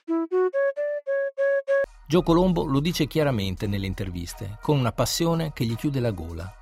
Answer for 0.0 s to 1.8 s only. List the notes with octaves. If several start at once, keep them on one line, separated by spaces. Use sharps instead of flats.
E4
F#4
C#5
D5
C#5
C#5
C#5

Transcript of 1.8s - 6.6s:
Joe Colombo lo dice chiaramente nelle interviste, con una passione che gli chiude la gola.